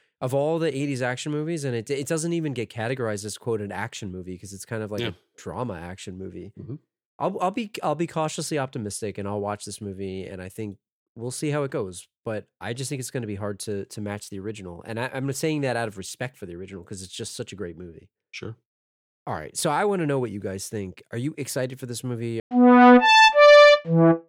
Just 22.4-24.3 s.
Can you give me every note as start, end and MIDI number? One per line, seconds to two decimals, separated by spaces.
22.53 22.96 59
23.01 23.28 81
23.34 23.73 74
23.87 24.11 52